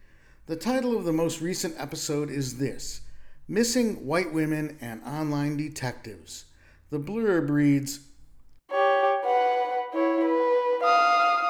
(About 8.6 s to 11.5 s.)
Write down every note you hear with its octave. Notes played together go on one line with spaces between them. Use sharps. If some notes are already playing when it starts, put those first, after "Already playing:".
G4 C#5
B4 F#5
E4 C#5
B4
F5 D#6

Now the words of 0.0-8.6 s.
The title of the most recent episode is this Missing White Women and Online Detectives. The blurb reads